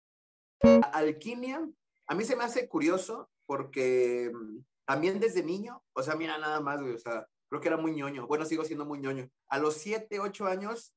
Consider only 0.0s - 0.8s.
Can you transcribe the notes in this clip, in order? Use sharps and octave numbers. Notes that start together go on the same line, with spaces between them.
A#3 C#5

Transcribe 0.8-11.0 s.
alquimia, a mí se me hace curioso porque mm, también desde niño, o sea, mira nada más, güey, o sea, creo que era muy ñoño. Bueno, sigo siendo muy ñoño. A los 7, 8 años